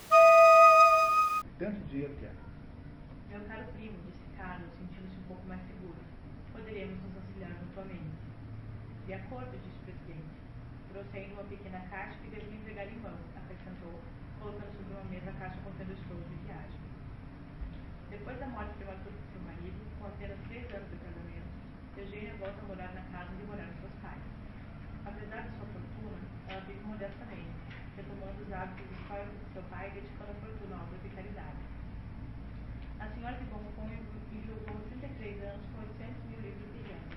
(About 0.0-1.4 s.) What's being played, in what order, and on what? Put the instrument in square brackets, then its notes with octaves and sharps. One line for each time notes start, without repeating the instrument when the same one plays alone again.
[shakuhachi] E5 [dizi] D#6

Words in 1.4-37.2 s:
Tanto dinheiro que é. Meu caro primo, disse Carlos, sentindo-se um pouco mais seguro poderemos nos mutuamente. De acordo, disse o presidente. Trouxe uma pequena caixa que devo entregar em mãos, acrescentou, colocando sobre uma mesa a caixa contendo os shows de viagem. Depois da morte prematura de seu marido, com apenas três anos de casamento, Eugênia volta a morar na casa onde moraram seus pais. Apesar de sua fortuna, ela vive modestamente, retomando os hábitos históricos de seu pai e dedicando a fortuna à obra de caridade. A senhora de Bonfon enjogou 33 anos com 800 mil livros